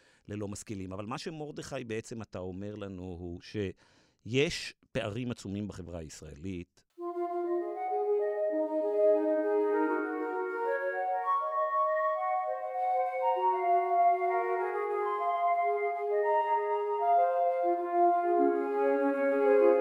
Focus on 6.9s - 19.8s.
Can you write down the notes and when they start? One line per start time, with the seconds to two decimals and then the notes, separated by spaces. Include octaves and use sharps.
6.99 F4
7.14 F4
7.30 F4
7.45 D#5
7.59 G#4
7.75 F#5
7.90 G#4
8.06 G#4
8.20 D#5
8.36 D#5
8.51 D#4
8.65 D#5
8.82 G#4
8.96 D#5
9.11 D#4
9.27 D#4
9.42 G#4
9.57 D#4
9.72 A#4
9.87 F#4
10.03 F#4
10.18 A#4
10.33 F#4
10.48 A#4
10.63 C#5
10.79 C#5
10.93 F#5
11.09 A#4
11.24 C#6
11.39 D#5
11.54 D#5
11.69 C#6
11.85 D#5
12.00 C#6
12.15 F#5
12.30 D#5
12.45 C5
12.60 F#5
12.75 F#5
12.91 C5
13.06 F#5
13.21 A#5
13.36 F#4
13.52 F5
13.67 F#4
13.82 F5
13.97 F5
14.12 F#4
14.27 A#4
14.43 F#4
14.57 G#4
14.73 G#4
14.88 G#4
15.03 C6
15.19 F5
15.33 F5
15.49 F5
15.64 G#4
15.80 G#4
15.94 G#4
16.10 D#5
16.24 A#5
16.41 G#4
16.55 G#4
16.70 A#5
16.85 G#4
17.01 F5
17.15 C5
17.31 F5
17.46 F5
17.62 F4
17.77 F4
17.91 F5
18.07 F4
18.22 G#4
18.37 C#4
18.53 G#4
18.68 C#4
18.83 C#5
18.98 C#4
19.13 C#4
19.28 G#4
19.43 C5
19.58 F4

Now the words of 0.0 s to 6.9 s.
ללא משכילים. אבל מה שמרדכי בעצם אתה אומר לנו הוא שיש פערים עצומים בחברה הישראלית,